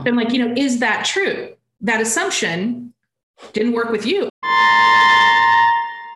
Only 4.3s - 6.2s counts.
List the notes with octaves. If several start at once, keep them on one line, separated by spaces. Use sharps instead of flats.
A#5 C6 A6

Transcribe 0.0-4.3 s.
I'm like, you know, is that true? That assumption didn't work with you.